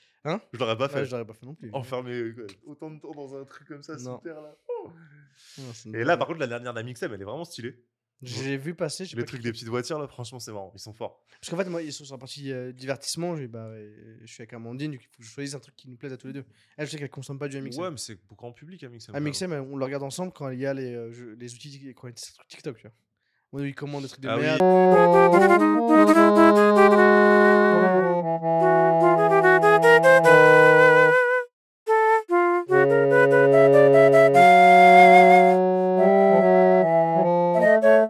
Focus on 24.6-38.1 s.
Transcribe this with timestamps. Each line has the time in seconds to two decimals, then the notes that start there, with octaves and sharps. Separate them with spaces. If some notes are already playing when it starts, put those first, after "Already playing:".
Already playing: F#3
24.71 C#5
24.91 F3 G#4
25.12 G4
25.32 G3 F4
25.40 F#4
25.48 F4
25.52 G#3
25.59 D#4
25.73 A#3
25.87 D#4
25.94 G#3
26.07 D#4
26.14 G#3 E4
26.35 E4
26.56 G#4
26.75 G4
26.91 G4
26.97 F#4
27.71 F3
27.78 F#3
27.94 E3
27.98 F3
28.19 E3
28.40 E3
28.60 F#4
29.01 F4
29.17 G#4
29.30 G4
29.43 F#4
29.62 G#4
29.82 A#4
30.03 C5
30.23 D#3 B4
31.87 A4
32.29 F4
32.69 C#3 F#4
32.90 A#4
33.10 B4
33.31 B4
33.52 E5
33.73 D5
33.93 E5
34.12 E5
34.34 F#3 F5
35.97 G3 E5
36.30 F3
36.38 F#3
36.80 E3
37.15 F#3
37.21 F3
37.54 A#3 E5
37.61 A3 D#5
37.82 A3 C#5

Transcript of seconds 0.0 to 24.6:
Hein Je l'aurais pas Ouais, fait. je l'aurais pas fait non plus. Enfermé euh, quoi, autant de temps dans un truc comme ça, Non. terre là. Oh. Non, Et là, par contre, la dernière d'Amixem, elle est vraiment stylée. j'ai vu passer. Les pas trucs des petites voitures là, franchement, c'est marrant. Ils sont forts. Parce qu'en fait, moi, ils sont sur la partie euh, divertissement. Bah, je suis avec Amandine. donc Il faut que je choisisse un truc qui nous plaise à tous les deux. Elle, je sais qu'elle consomme pas du MXM. Ouais, mais c'est pour grand public Amixem. MXM, on le regarde ensemble quand il y a les, euh, jeux- les outils, quand il y a TikTok. Tu vois. Où ils commandent des trucs de Ah merde.